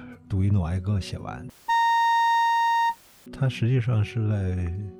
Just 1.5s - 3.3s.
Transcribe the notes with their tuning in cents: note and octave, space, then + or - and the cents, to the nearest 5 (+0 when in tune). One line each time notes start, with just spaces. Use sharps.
A#5 -10